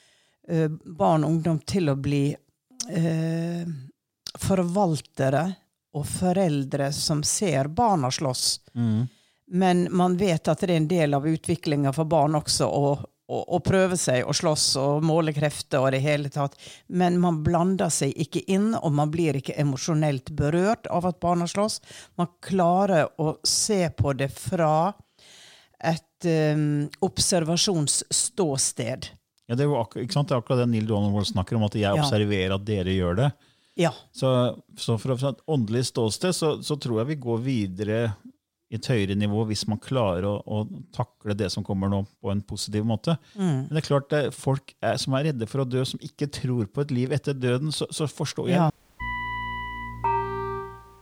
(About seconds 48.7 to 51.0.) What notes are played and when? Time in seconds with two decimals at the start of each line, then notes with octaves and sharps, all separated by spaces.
49.00 A#1 B5
50.04 G4 A#5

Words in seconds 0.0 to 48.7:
eh, Barn og ungdom til å bli eh, forvaltere og foreldre som ser barna slåss. Men man vet at det er en del av utviklinga for barn også å, å, å prøve seg og slåss og måle krefter og det hele tatt. Men man blander seg ikke inn, og man blir ikke emosjonelt berørt av at barna slåss. Man klarer å se på det fra et um, observasjonsståsted. Ja, det, er akkurat, det er akkurat det Neil Donald snakker om, at jeg Ja. observerer at dere gjør det. Ja. Så, så fra et åndelig ståsted så, så tror jeg vi går videre i et høyere nivå hvis man klarer å, å takle det som kommer nå, på en positiv måte. Men det er klart det er folk er, som er redde for å dø, som ikke tror på et liv etter døden, så, så forstår jeg Ja.